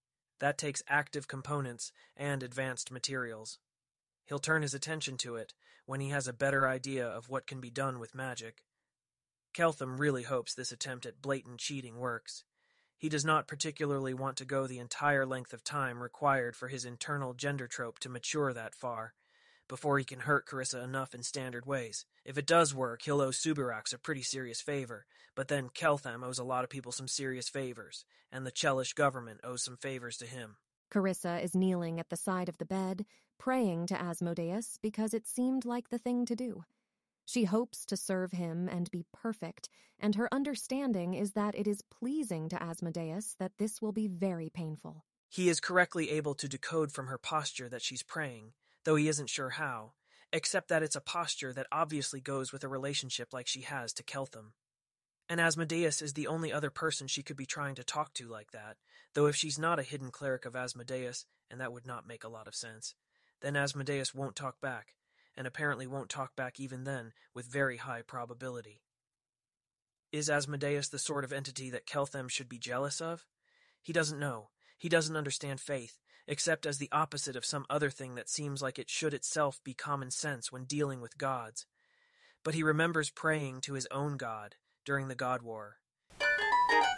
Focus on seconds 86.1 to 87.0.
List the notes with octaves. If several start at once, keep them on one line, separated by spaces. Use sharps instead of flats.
D5 F#6
G#4 A5
B5
D#4 G#4 A#4 A#5
F#5 G5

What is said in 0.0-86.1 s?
That takes active components and advanced materials. He'll turn his attention to it when he has a better idea of what can be done with magic. Keltham really hopes this attempt at blatant cheating works. He does not particularly want to go the entire length of time required for his internal gender trope to mature that far, before he can hurt Carissa enough in standard ways. If it does work, he'll owe Subirachs a pretty serious favor, but then Keltham owes a lot of people some serious favors, and the Chellish government owes some favors to him. Carissa is kneeling at the side of the bed, praying to Asmodeus because it seemed like the thing to do. She hopes to serve him and be perfect, and her understanding is that it is pleasing to Asmodeus that this will be very painful. He is correctly able to decode from her posture that she's praying, though he isn't sure how, except that it's a posture that obviously goes with a relationship like she has to Keltham. And Asmodeus is the only other person she could be trying to talk to like that, though if she's not a hidden cleric of Asmodeus, and that would not make a lot of sense, then Asmodeus won't talk back, and apparently won't talk back even then, with very high probability. Is Asmodeus the sort of entity that Keltham should be jealous of? He doesn't know. He doesn't understand faith, except as the opposite of some other thing that seems like it should itself be common sense when dealing with gods. But he remembers praying to his own god during the God War.